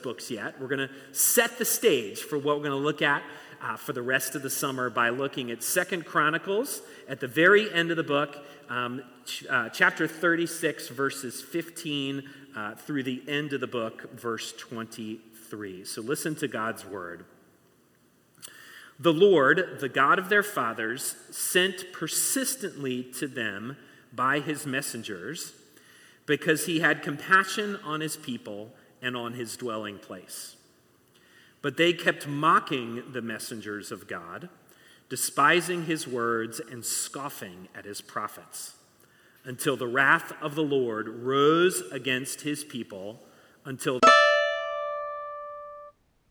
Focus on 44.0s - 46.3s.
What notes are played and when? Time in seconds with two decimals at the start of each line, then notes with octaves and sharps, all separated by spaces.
44.03 D5 E5